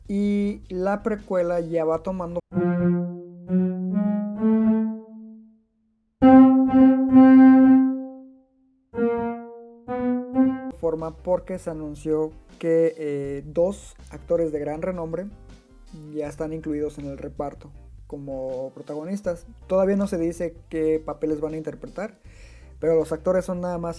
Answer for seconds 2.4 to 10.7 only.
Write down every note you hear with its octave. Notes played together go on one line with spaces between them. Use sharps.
F3
F#3
G#3
A3
C4
C4
C4
A#3
B3
C4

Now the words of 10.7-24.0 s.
forma porque se anunció que eh, dos actores de gran renombre ya están incluidos en el reparto como protagonistas. Todavía no se dice qué papeles van a interpretar, pero los actores son nada más